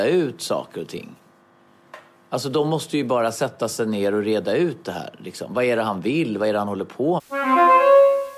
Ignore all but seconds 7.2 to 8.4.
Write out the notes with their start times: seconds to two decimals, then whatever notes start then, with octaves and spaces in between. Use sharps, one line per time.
7.32 C#4
7.44 C4
7.55 F4
7.67 C5
7.78 C#5